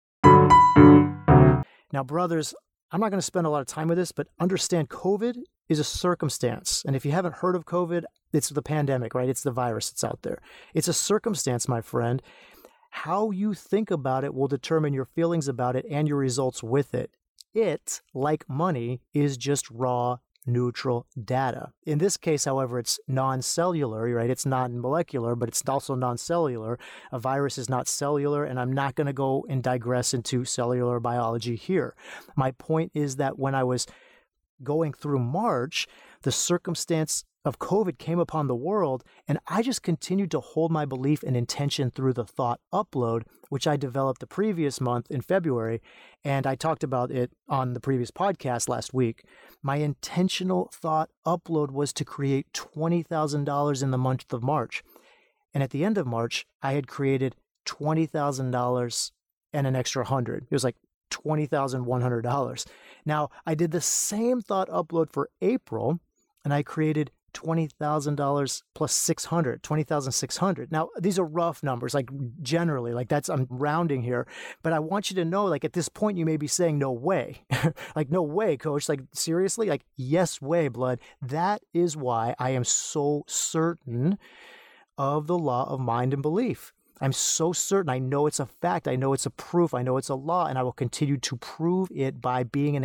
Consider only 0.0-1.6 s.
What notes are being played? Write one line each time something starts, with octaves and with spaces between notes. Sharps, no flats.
G2 D3 F#3 B5
B5
G2 D3 F#3
D2 C3 F#3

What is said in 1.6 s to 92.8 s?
Now, brothers, I'm not going to spend a lot of time with this, but understand COVID is a circumstance. And if you haven't heard of COVID, it's the pandemic, right? It's the virus that's out there. It's a circumstance, my friend. How you think about it will determine your feelings about it and your results with it. It, like money, is just raw neutral data. In this case, however, it's non-cellular, right? It's not molecular, but it's also non-cellular. A virus is not cellular, and I'm not going to go and digress into cellular biology here. My point is that when I was going through March, the circumstance of COVID came upon the world, and I just continued to hold my belief and intention through the thought upload, which I developed the previous month in February, and I talked about it on the previous podcast last week. My intentional thought upload was to create $20,000 in the month of March. And at the end of March, I had created $20,000 and an extra 100. It was like $20,100. Now, I did the same thought upload for April and I created $20,000 plus 600, 20,600. Now, these are rough numbers, like generally, like that's, I'm rounding here, but I want you to know, like at this point, you may be saying, no way. like, no way, coach. Like, seriously? Like, yes way, blood. That is why I am so certain of the law of mind and belief. I'm so certain. I know it's a fact. I know it's a proof. I know it's a law, and I will continue to prove it by being an